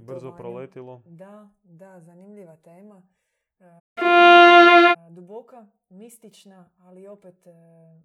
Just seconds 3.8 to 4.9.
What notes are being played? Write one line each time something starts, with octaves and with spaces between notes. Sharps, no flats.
F4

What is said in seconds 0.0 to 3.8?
brzo proletilo. Da, da, zanimljiva tema. E,